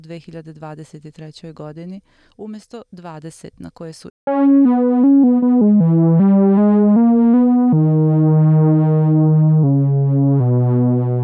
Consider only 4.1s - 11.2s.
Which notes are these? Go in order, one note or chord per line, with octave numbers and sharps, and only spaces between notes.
C#4
B3
C#4
B3
B3
G#3
E3
G3
G#3
A#3
B3
D#3
C#3
B2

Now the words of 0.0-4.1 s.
2023. godini umjesto 20 na koje su